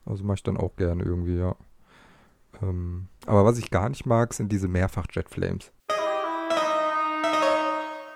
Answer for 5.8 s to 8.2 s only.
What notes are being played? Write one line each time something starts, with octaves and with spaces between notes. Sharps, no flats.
G#4 D#5
E4
G4
E4
E5
D#4 D#5
D#4
E5
D#5
C#5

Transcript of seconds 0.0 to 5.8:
Also mache ich dann auch gerne irgendwie, ja. Ähm, aber was ich gar nicht mag, sind diese Mehrfach-Jetflames.